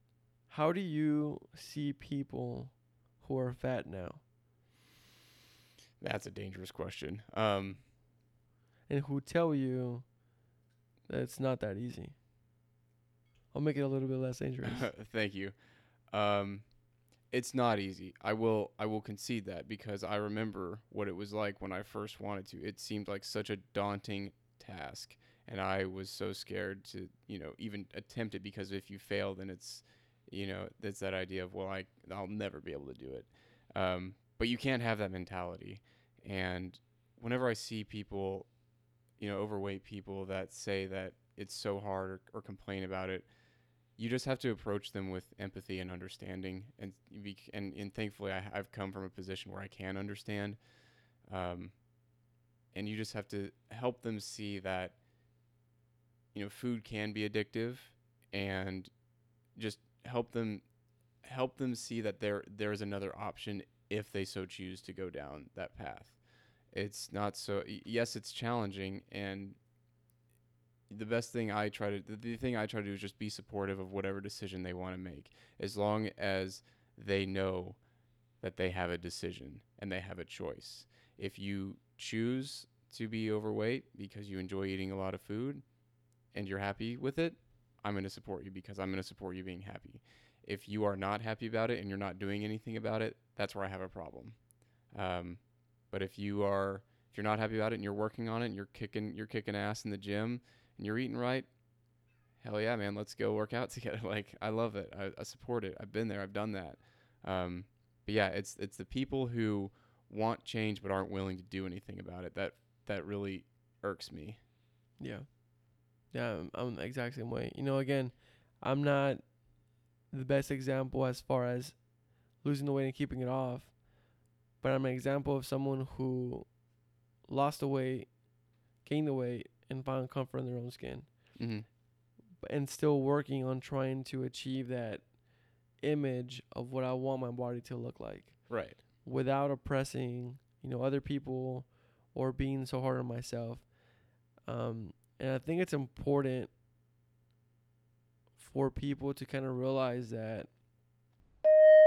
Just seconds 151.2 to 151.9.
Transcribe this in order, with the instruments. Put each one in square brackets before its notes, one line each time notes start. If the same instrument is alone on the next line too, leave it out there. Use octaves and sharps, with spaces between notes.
[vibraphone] D#5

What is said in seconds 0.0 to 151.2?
How do you see people who are fat now That's a dangerous question. Um, and who tell you that it's not that easy? I'll make it a little bit less dangerous. Thank you. Um, it's not easy. I will I will concede that because I remember what it was like when I first wanted to. It seemed like such a daunting task and I was so scared to, you know, even attempt it because if you fail then it's you know, that's that idea of well I I'll never be able to do it. Um, but you can't have that mentality. And whenever I see people, you know, overweight people that say that it's so hard or, or complain about it, you just have to approach them with empathy and understanding. And and, and thankfully, I, I've come from a position where I can understand. Um, and you just have to help them see that, you know, food can be addictive, and just help them help them see that there there is another option if they so choose to go down that path. It's not so yes, it's challenging and the best thing I try to the, thing I try to do is just be supportive of whatever decision they want to make as long as they know that they have a decision and they have a choice. If you choose to be overweight because you enjoy eating a lot of food and you're happy with it, I'm going to support you because I'm going to support you being happy. If you are not happy about it and you're not doing anything about it, that's where I have a problem. Um, but if you are if you're not happy about it and you're working on it and you're kicking you're kicking ass in the gym and you're eating right, hell yeah, man, let's go work out together. Like I love it. I, I support it. I've been there. I've done that. Um, but yeah, it's it's the people who want change but aren't willing to do anything about it that that really irks me. Yeah. Yeah, I'm, I'm the exact same way. You know, again, I'm not the best example as far as losing the weight and keeping it off, but I'm an example of someone who lost the weight, gained the weight, and found comfort in their own skin, Mm-hmm. and still working on trying to achieve that image of what I want my body to look like Right. without oppressing, you know, other people or being so hard on myself. Um, and I think it's important for people to kind of realize that